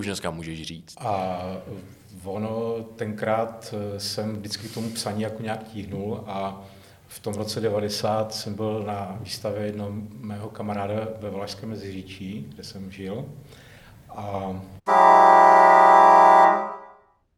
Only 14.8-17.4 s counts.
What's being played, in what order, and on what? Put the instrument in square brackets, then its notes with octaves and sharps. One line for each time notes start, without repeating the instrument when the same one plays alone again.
[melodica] F#3 G#3 E4 G4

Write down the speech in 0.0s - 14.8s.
už dneska můžeš říct. A ono tenkrát eh, jsem vždycky k tomu psaní jako nějak tíhnul a v tom roce 90 jsem byl na výstavě jednoho mého kamaráda ve Valašském Meziříčí, kde jsem žil. A